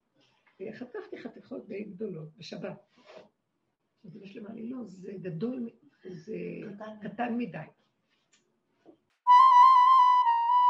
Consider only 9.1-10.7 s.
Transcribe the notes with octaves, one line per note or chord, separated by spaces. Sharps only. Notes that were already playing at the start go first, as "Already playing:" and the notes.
B5
C6
B5
C6
B5
C6
B5
A#5
B5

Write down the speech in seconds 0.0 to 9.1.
לי, חתכתי חתיכות די גדולות בשבת. אז הבן שלי אמר לי, לא, זה גדול, זה קטן מדי.